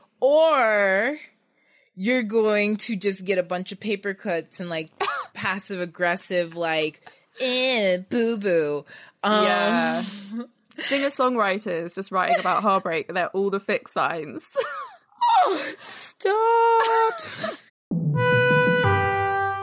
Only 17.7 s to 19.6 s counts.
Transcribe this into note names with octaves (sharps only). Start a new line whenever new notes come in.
E3
D3
B2 B4
B2
D3
E3
G2 G4